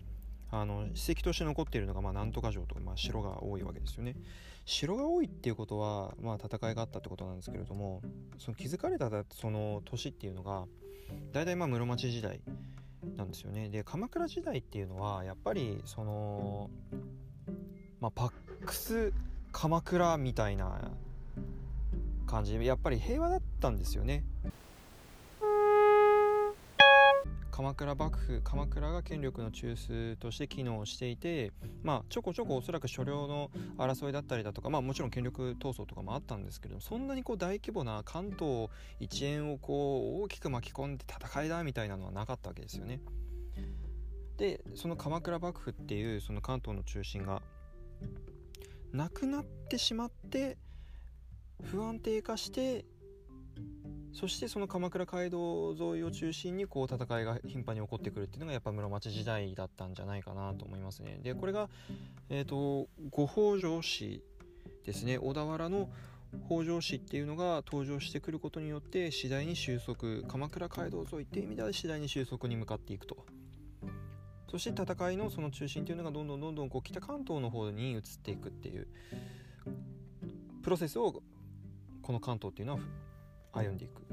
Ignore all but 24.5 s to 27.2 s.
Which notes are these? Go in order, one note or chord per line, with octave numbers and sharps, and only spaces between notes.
G#4
C#5 G#5